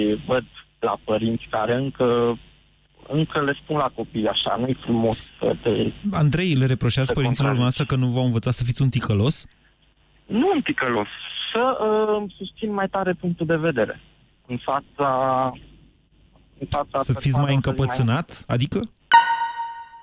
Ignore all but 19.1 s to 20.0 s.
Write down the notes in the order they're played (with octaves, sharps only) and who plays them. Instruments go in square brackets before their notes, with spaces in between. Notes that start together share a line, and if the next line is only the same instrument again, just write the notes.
[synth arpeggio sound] A#5 F#6